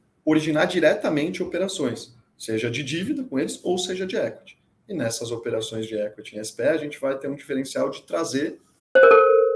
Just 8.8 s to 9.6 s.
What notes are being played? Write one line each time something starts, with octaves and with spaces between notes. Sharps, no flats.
C5
A#4
A4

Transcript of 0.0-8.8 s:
originar diretamente operações, seja de dívida com eles ou seja de equity. E nessas operações de equity em SPE, a gente vai ter um diferencial de trazer